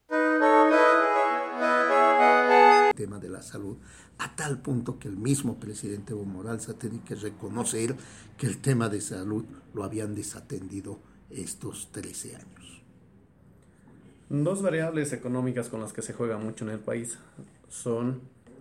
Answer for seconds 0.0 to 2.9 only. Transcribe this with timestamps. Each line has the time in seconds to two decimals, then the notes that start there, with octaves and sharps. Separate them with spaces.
0.11 D#4 B4
0.40 D#4 A4 C#5
0.70 E4 B4 D#5
1.00 G#4
1.15 C#5 E5
1.30 B3
1.60 E4 B4 D#5
1.89 G#4 C#5 E5
2.19 B3 D#5 F#5
2.49 G#4 F#5 A5
2.70 D#6